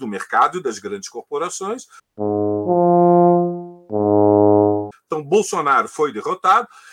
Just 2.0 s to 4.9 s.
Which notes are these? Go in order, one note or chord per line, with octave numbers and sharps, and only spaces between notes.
G#2
F3
G#2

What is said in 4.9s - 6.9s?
Então, Bolsonaro foi derrotado.